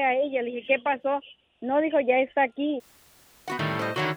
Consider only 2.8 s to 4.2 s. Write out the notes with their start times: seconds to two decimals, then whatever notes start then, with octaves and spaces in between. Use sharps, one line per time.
3.48 B3 F#4 F#5
3.59 A2 D#3 G3 A3
3.79 C5 D#5
3.96 D3 D#3 E4 F#4 C#5 F#5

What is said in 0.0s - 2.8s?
a ella, le dije, ¿qué pasó? No dijo, ya está aquí.